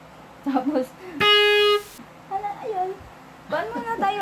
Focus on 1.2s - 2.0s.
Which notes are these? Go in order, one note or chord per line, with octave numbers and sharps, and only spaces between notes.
G#4